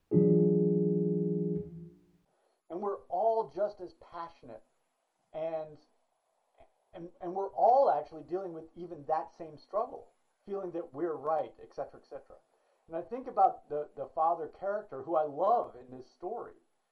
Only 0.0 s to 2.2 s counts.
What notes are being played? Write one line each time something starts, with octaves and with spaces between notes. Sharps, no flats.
E3 F#3 D4 F4 G#4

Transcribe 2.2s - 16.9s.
and we're all just as passionate, and and and we're all actually dealing with even that same struggle, feeling that we're right, etc., etc. And I think about the the father character who I love in this story,